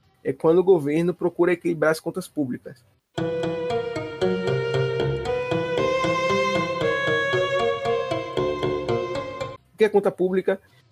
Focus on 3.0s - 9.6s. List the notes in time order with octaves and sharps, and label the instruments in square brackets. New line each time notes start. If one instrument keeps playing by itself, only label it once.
[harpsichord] E3 [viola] B4
[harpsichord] E3
[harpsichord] A#3 [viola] A#4
[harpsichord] D#4
[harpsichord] F#3 [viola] A#4
[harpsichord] C3
C3
C#2
[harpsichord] B3 [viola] B4
[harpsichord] E3
[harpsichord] D#2 [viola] C5
[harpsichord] E3
G3
E3
[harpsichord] D#3 [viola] C#5
[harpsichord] D#3
B2
A#3
[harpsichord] A#3 [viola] C5
[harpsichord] E4
[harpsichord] D2 [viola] C5
[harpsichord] D2
[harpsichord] A#2 [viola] C5
[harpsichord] C#4
C4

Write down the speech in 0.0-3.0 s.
é quando o governo procura equilibrar as contas públicas.